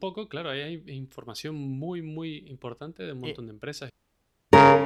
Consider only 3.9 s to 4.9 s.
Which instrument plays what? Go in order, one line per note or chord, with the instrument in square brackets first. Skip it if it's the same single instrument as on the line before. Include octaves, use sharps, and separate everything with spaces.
[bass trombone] C#3 [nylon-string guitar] A#4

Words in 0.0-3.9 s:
poco, claro, ahí hay información muy, muy importante de un Eh, montón de empresas